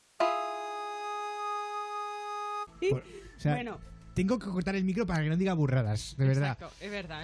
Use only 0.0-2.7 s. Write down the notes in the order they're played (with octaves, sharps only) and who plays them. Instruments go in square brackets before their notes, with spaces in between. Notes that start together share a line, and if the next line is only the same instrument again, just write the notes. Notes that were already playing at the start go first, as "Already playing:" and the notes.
[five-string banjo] E4 F4 E5 [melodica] G#4 D#6